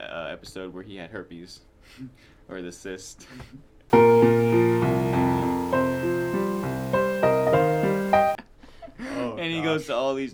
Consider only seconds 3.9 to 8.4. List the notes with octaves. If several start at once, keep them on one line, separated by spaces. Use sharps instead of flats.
A#2 A#4
A#2
F3
C2
F2
F2
C3 C5
F3
G3
C2
G3 C5
C2 A#4 D#5
D#5
D#3 C5 F5
G3
D#5 G5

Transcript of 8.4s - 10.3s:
Oh, and he goes to all these